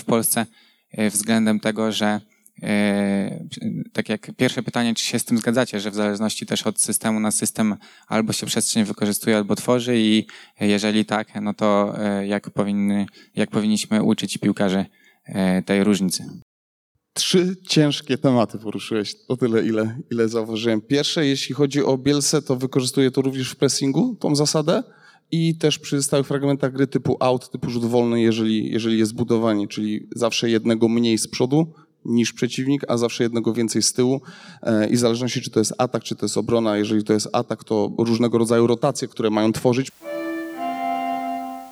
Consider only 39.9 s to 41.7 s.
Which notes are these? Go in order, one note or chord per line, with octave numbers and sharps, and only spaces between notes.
E4 D5
C4 F5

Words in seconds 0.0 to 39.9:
Polsce e, względem tego, że e, tak jak pierwsze pytanie, czy się z tym zgadzacie, że w zależności też od systemu na system albo się przestrzeń wykorzystuje, albo tworzy i jeżeli tak, no to jak, powinny, jak powinniśmy uczyć piłkarzy tej różnicy? Trzy ciężkie tematy poruszyłeś, o tyle, ile, ile zauważyłem. Pierwsze, jeśli chodzi o Bielsę, to wykorzystuje to również w pressingu, tą zasadę i też przy stałych fragmentach gry typu out, typu rzut wolny, jeżeli, jeżeli jest budowanie, czyli zawsze jednego mniej z przodu, niż przeciwnik, a zawsze jednego więcej z tyłu. E, i w zależności czy to jest atak, czy to jest obrona, jeżeli to jest atak, to różnego rodzaju rotacje, które mają tworzyć